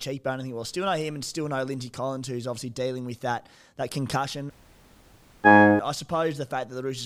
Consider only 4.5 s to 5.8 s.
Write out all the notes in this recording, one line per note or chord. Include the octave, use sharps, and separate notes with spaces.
G#2 G#5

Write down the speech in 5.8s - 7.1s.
I suppose the fact that the Roosters